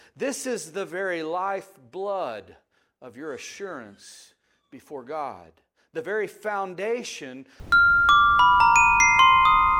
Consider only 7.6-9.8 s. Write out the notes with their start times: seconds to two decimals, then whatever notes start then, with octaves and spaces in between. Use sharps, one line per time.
7.72 F6
8.09 D6
8.39 B5
8.60 A#5
8.76 D#7
9.00 C7
9.19 C6
9.45 D#6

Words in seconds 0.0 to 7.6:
this is the very lifeblood of your assurance before God. The very foundation